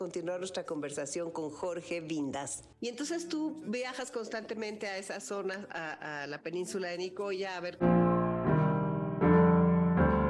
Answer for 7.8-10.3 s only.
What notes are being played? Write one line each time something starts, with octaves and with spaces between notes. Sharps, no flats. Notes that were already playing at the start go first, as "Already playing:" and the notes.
Already playing: A#1 A#2 F3 C4 F4
C3 D#3 G3
F2 D3 G3 D4 A4
D2 D3 G3 C4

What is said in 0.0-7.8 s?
continuar nuestra conversación con Jorge Vindas. Y entonces tú viajas constantemente a esa zona, a, la península de Nicoya, a ver